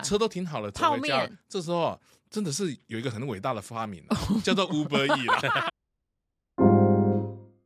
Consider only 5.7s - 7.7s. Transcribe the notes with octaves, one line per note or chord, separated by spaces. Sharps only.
G#2 G3 C4 F4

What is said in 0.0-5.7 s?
车都停好了，泡面。这时候真的是有一个很伟大的发明，叫做 Uber Eats。